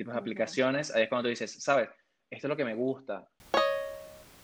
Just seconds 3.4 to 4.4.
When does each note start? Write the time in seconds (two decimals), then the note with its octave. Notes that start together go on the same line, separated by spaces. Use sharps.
3.54 C#5 D#5